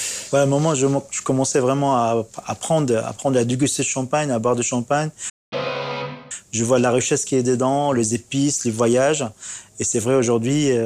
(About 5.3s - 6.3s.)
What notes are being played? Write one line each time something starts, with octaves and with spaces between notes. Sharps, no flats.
C#2 C#3 B3 C5 E5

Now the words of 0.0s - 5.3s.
Ouais, à un moment, je, commençais vraiment à apprendre, à apprendre à déguster le champagne, à boire du champagne.